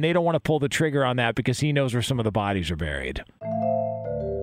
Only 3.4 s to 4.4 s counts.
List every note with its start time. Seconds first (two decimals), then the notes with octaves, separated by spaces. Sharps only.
3.41 A2 E3 A3 E5
3.52 F5
3.62 C5 E5
4.04 D2 D3 A3 B4 D5
4.20 G4 B4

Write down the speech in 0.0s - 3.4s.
they don't want to pull the trigger on that because he knows where some of the bodies are buried?